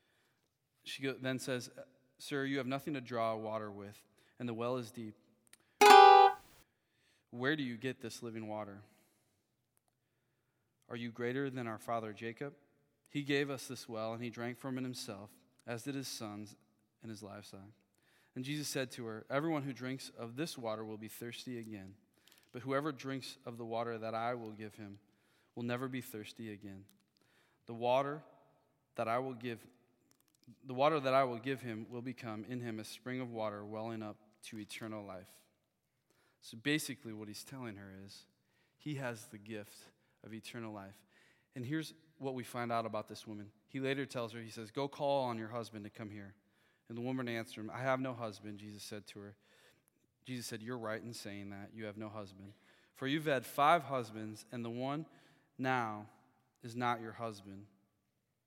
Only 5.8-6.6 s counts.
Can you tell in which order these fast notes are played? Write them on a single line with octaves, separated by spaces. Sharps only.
G#4 B4 G4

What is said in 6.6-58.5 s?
Where do you get this living water? Are you greater than our father Jacob? He gave us this well, and he drank from it himself, as did his sons and his livestock. And Jesus said to her, Everyone who drinks of this water will be thirsty again, but whoever drinks of the water that I will give him will never be thirsty again. The water that I will give the water that I will give him will become in him a spring of water welling up to eternal life. So basically, what he's telling her is he has the gift of eternal life. And here's what we find out about this woman. He later tells her, he says, Go call on your husband to come here. And the woman answered him, I have no husband, Jesus said to her. Jesus said, You're right in saying that. You have no husband. For you've had five husbands, and the one now is not your husband.